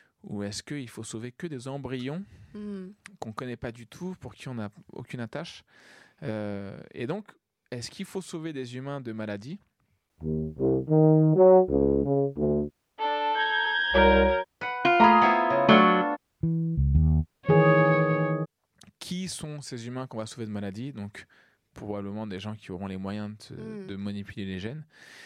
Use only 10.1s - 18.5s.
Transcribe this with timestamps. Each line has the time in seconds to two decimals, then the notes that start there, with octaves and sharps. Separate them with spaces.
10.21 D#2
10.57 C2
10.89 D#3
11.35 F#3
11.68 C#2
12.04 C#3
12.36 D2
12.99 D4 A4
13.36 A#5 G6 G#6
13.94 C2 F#3 A#4
14.61 B4 F#5
14.85 F4
15.00 A3 A#3 G#4 A#5 B5
15.22 B3 E4 C5
15.50 C#3
15.69 F#3 A3 D4 F4 A4 C#6
16.43 E3
16.77 C#2
16.95 D#2
17.49 D#3 E3 G#4 C#5